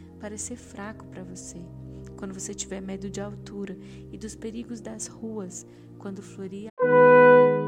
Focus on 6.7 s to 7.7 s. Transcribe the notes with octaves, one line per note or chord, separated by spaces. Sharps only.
D#3 G#3 B3 B4